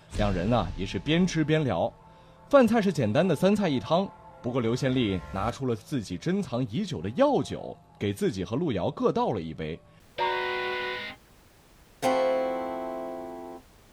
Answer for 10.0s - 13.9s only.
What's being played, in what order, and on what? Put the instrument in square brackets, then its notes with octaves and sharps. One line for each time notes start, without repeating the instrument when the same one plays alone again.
[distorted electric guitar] G#3 C4 [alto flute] F#4 [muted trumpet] B4 [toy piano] D5 A#5 C#6
[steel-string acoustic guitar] F3 A3 C4 E4 F#4